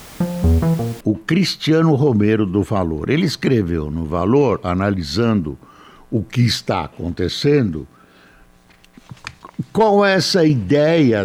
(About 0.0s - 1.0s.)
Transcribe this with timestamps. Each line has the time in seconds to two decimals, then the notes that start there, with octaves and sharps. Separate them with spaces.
0.20 F3
0.44 E2
0.62 E3
0.79 A#2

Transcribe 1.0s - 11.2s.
o Cristiano Romero do Valor. Ele escreveu no Valor, analisando o que está acontecendo, qual é essa ideia